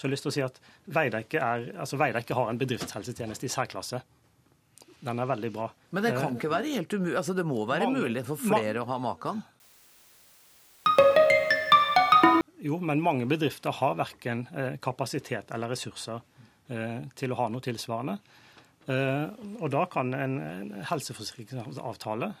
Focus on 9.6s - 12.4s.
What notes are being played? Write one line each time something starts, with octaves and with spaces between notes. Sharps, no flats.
D#6
C#5
D#5
C7
A6
D6
F#5
D#6
E4